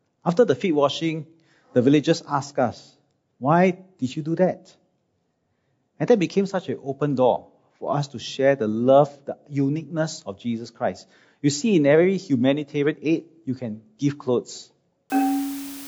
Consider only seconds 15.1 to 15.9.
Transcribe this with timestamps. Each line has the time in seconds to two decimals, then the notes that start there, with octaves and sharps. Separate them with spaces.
15.12 C#4